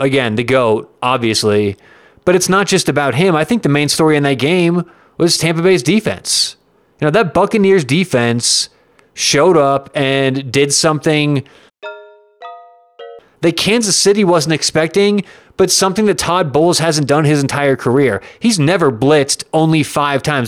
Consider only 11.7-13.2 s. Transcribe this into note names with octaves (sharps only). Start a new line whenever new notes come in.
G#4 D#5 A#5 F6
B4 F5 A#5 D#6
A#4 C#5 F5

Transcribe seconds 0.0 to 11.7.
Again, the GOAT, obviously. But it's not just about him. I think the main story in that game was Tampa Bay's defense. You know, that Buccaneers defense showed up and did something